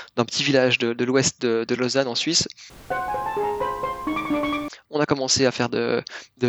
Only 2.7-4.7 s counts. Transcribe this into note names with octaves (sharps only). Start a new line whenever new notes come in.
C5 F#5
G#5
C5
A5
G#4
A#5
C5 B5
C5 C6
D#4 C#6
D6
C#6
D4 D6
C#6
D6